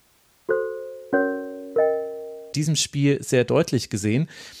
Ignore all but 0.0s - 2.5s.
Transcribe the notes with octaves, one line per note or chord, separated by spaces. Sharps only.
F#4 A4 C5
C#4 F#4 A#4 C#5
A#4 D#5 G5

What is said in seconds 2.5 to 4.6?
diesem Spiel sehr deutlich gesehen